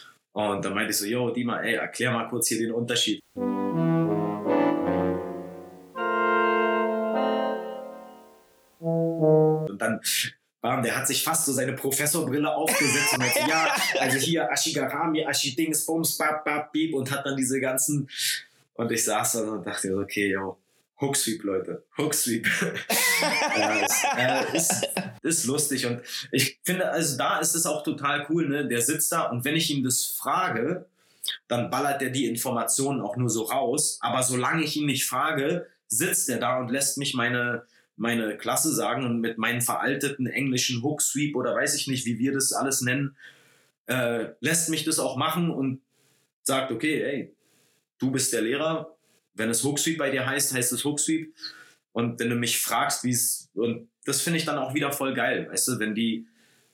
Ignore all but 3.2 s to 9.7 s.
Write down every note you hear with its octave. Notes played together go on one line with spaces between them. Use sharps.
G2 B3
E3
G#2
A2 E3 F#3 B3 C#4 D4
F#2 F3
A3 F4 A#4 C5
F#3 C4 D#4
E3
D#3